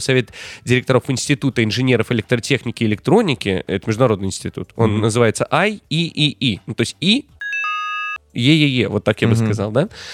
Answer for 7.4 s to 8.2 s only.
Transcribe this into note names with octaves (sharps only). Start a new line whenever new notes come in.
G#6
E7
D#6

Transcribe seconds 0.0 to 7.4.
Совет директоров Института инженеров электротехники и электроники, это международный институт, он Мгм. называется IEEE, ну, то есть И